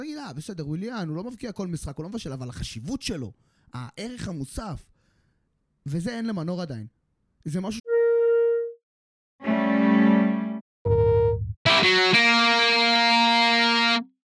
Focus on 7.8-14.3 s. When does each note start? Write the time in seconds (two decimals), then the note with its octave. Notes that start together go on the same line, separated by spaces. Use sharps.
7.88 A#4
9.44 G3 A3 C#4
10.86 D1 G1 A#4
11.66 E4 G4
11.83 F#3
12.14 A#3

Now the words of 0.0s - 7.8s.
תגיד, אה, בסדר, וויליאן, הוא לא מבקיע כל משחק, הוא לא מבשל, אבל החשיבות שלו, הערך המוסף, וזה אין למנור עדיין. זה משהו